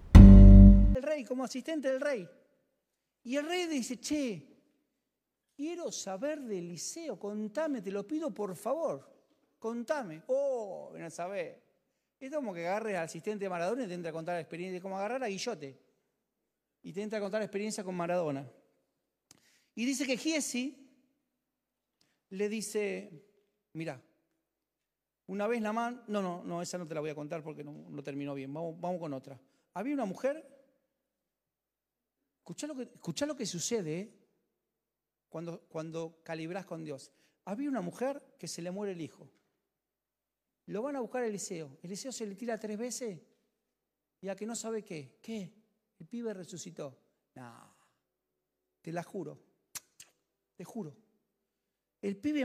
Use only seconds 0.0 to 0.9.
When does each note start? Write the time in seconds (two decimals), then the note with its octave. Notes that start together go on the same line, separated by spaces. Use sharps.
0.15 G1 G2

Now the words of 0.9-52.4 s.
del rey, como asistente del rey. Y el rey dice, che, quiero saber de Eliseo, contame, te lo pido por favor, contame. Oh, no sabés. Es como que agarres al asistente de Maradona y te entra a contar la experiencia, como agarrar a Guillote y te entra a contar la experiencia con Maradona. Y dice que Giesi le dice, mira, una vez la man, no, no, no, esa no te la voy a contar porque no, terminó bien, vamos, vamos, con otra. Había una mujer, escucha lo que, lo que sucede ¿eh? cuando, cuando calibras con Dios. Había una mujer que se le muere el hijo. Lo van a buscar a Eliseo. Eliseo se le tira tres veces y a que no sabe qué. ¿Qué? El pibe resucitó. No, te la juro, te juro. El pibe